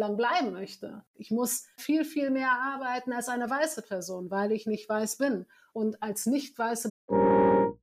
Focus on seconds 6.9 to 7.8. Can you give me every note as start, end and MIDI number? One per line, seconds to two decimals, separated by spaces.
7.11 7.66 34
7.11 7.66 44
7.11 7.66 55
7.11 7.66 61
7.11 7.66 70
7.11 7.66 72